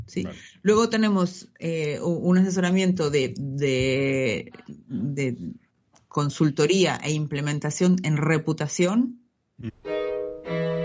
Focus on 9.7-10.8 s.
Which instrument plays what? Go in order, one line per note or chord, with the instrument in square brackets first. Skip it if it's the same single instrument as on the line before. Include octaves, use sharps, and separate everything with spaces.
[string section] D#3 D#4 [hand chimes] G#4 B4 D#5
[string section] E3 E4 [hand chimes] G#4 B4 D#5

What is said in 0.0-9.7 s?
¿sí? Luego tenemos eh, un asesoramiento de, de, consultoría e implementación en reputación,